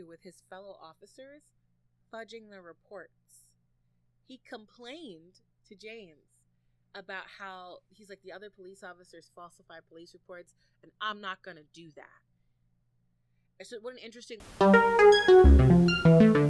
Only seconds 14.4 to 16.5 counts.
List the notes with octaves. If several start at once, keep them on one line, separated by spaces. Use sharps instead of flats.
G3
A#4
G#4
G#6
F#4
C#2
C3
F3
F6
E3
A3
D3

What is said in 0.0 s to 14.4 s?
with his fellow officers fudging the reports. He complained to James about how he's like the other police officers falsify police reports and I'm not going to do that. And so what an interesting